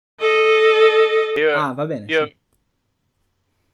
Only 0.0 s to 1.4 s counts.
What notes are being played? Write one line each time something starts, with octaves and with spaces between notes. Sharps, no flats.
A4 D#5